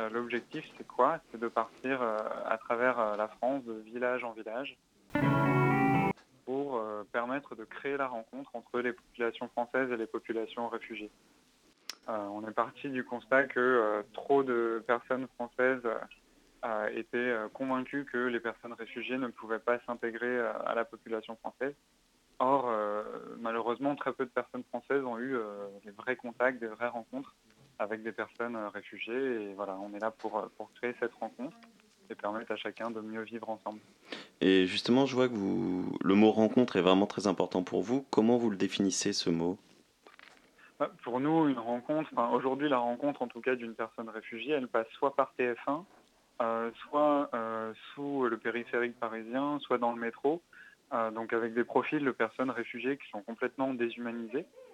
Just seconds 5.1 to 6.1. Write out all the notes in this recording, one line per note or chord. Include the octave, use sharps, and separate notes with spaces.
D4
C#3 E3 A3 C#4 E4
F#4
G4
E3 G3 A4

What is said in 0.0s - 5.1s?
L'objectif, c'est quoi? C'est de partir à travers la France, de village en village,